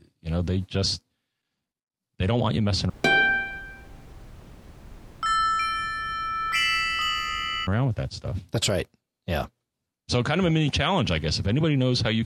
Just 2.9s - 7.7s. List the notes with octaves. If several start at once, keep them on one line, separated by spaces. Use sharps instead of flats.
G5
E6 A6
D7
E6 B6 C7 D7 E7 F#7
D#6 F#7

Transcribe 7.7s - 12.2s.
around with that stuff. That's right. Yeah. So kind of a mini challenge, I guess. If anybody knows how you